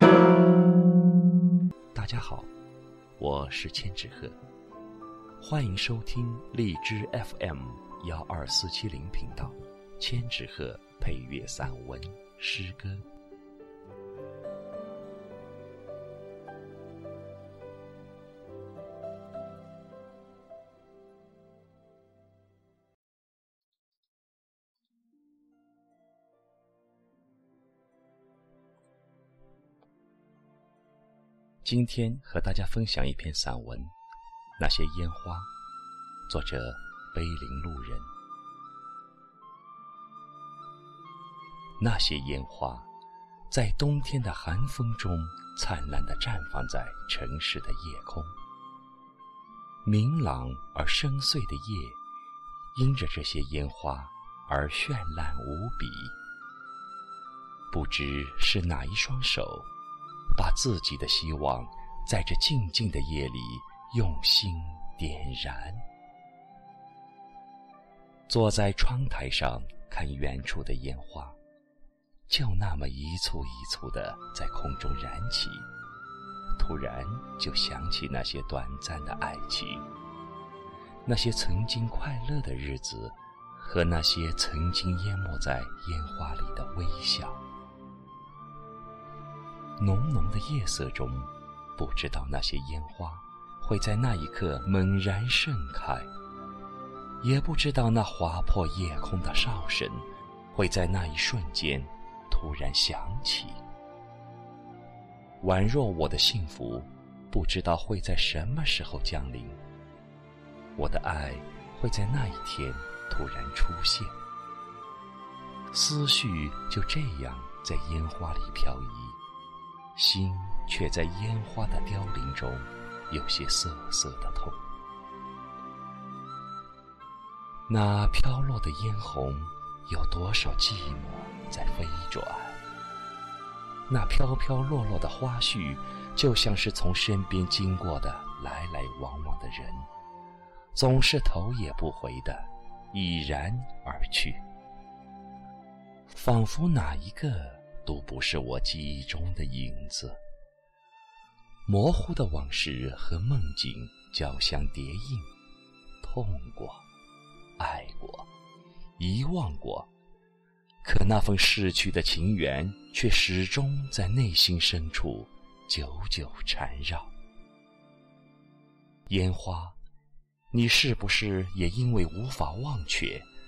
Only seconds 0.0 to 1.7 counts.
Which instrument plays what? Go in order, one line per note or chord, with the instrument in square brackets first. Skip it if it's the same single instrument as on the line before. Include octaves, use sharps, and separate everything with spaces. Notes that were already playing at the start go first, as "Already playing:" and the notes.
[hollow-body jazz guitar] F3 F#3 E4 C5 D5 B5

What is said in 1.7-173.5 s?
大家好，我是千纸鹤。欢迎收听荔枝 FM 幺二四七零频道，千纸鹤配乐散文诗歌。今天和大家分享一篇散文。那些烟花，作者碑林路人。那些烟花，在冬天的寒风中灿烂的绽放在城市的夜空。明朗而深邃的夜，因着这些烟花而绚烂无比。不知是哪一双手，把自己的希望在这静静的夜里。用心点燃，坐在窗台上看远处的烟花，就那么一簇一簇的在空中燃起。突然就想起那些短暂的爱情，那些曾经快乐的日子，和那些曾经淹没在烟花里的微笑。浓浓的夜色中，不知道那些烟花。会在那一刻猛然盛开，也不知道那划破夜空的哨声会在那一瞬间突然响起。宛若我的幸福，不知道会在什么时候降临。我的爱会在那一天突然出现，思绪就这样在烟花里飘移，心却在烟花的凋零中。有些涩涩的痛。那飘落的嫣红，有多少寂寞在飞转？那飘飘落落的花絮，就像是从身边经过的来来往往的人，总是头也不回的已然而去，仿佛哪一个都不是我记忆中的影子。模糊的往事和梦境交相叠映，痛过，爱过，遗忘过，可那份逝去的情缘却始终在内心深处久久缠绕。烟花，你是不是也因为无法忘却，